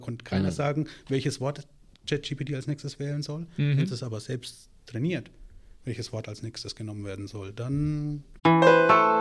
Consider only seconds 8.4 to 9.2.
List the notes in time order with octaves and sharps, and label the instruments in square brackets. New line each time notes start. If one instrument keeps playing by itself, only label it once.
[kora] E3
[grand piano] C5
B4
[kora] A3 [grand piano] A4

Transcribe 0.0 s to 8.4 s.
konnte keiner Mhm. sagen, welches Wort ChatGPT als nächstes wählen soll. Wenn es aber selbst trainiert, welches Wort als nächstes genommen werden soll, dann